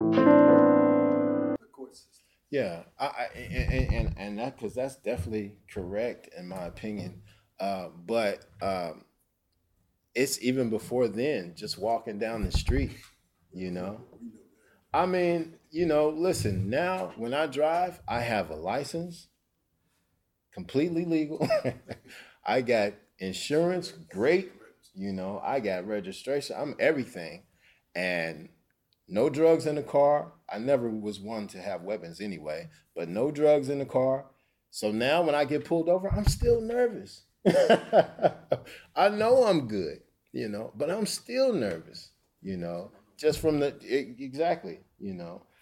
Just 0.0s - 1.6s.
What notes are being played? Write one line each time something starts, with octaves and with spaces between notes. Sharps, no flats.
A2 E3
C4
D4
B3
C4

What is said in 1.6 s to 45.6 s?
The court system. Yeah, I, I and, and and that because that's definitely correct in my opinion. Uh, but um, it's even before then, just walking down the street, you know. I mean, you know, listen. Now, when I drive, I have a license, completely legal. I got insurance, great. You know, I got registration. I'm everything, and no drugs in the car. I never was one to have weapons anyway, but no drugs in the car. So now when I get pulled over, I'm still nervous. I know I'm good, you know, but I'm still nervous, you know, just from the e- exactly, you know,